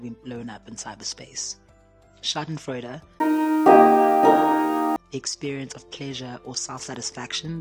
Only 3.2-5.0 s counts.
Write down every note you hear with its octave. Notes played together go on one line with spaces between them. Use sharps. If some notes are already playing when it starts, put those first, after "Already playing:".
Already playing: D#4 A#4 D#5
A#3 G4 D#5
D#4 A#4 D#5